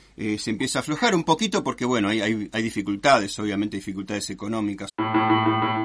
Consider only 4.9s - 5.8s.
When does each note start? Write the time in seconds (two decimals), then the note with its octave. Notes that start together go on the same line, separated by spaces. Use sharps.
4.98 A2
5.14 A2
5.30 A2
5.46 A2
5.62 A2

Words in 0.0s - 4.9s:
eh, se empieza a aflojar un poquito porque, bueno, hay, hay, dificultades, obviamente dificultades económicas,